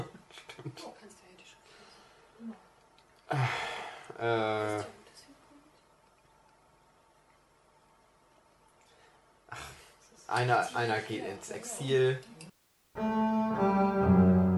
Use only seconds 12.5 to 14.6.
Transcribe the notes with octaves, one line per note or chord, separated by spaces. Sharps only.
A3
G3
F#2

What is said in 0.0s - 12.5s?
Oh, kannst du ja die schon. Äh, einer, einer geht ins Exil.